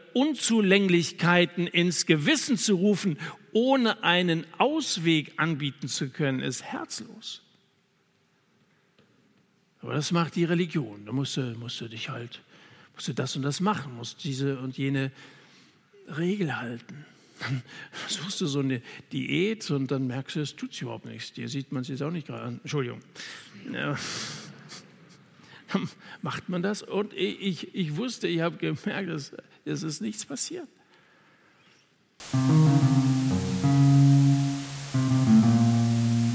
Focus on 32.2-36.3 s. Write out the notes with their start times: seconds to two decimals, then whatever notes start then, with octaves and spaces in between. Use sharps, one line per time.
32.33 C3
32.49 D#3
32.66 C#3
32.82 C3
33.31 F#2
33.64 C#3
34.94 C3
35.11 C3
35.27 A2
35.43 A#2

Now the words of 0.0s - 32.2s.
Unzulänglichkeiten ins Gewissen zu rufen, ohne einen Ausweg anbieten zu können, ist herzlos. Aber das macht die Religion. Da musst du, musst du dich halt, musst du das und das machen, musst diese und jene Regel halten. Dann suchst du so eine Diät und dann merkst du, es tut sich überhaupt nichts. Dir sieht man es jetzt auch nicht gerade an. Entschuldigung. Ja. Dann macht man das und ich, ich wusste, ich habe gemerkt, dass es ist nichts passiert.